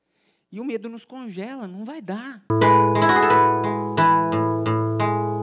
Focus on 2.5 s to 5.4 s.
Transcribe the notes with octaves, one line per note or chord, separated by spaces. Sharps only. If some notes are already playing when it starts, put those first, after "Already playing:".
Already playing: A2
G#3 B4
G#3
E4
F#4
G#4
A4
A2 B4
G#3
E3 B4
A2
A2
G#3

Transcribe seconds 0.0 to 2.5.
e o medo nos congela, não vai dar.